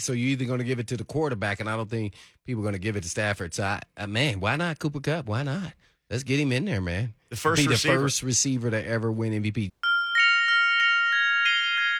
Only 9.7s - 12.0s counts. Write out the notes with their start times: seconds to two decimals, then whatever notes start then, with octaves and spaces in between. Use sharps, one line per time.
9.83 F6
10.15 A#6 C#7 F7
10.48 F6
10.80 A#6 C#7 F7
11.12 G#6
11.45 C7 D#7 G7
11.78 G#6